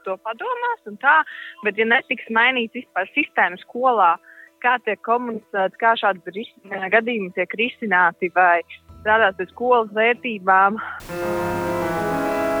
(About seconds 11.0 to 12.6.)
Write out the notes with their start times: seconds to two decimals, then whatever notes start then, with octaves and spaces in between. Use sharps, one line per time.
11.09 F3
11.22 G#2
11.37 F3
11.52 C4
11.67 E4
11.82 E3
11.96 G#3
12.10 C#4
12.25 E4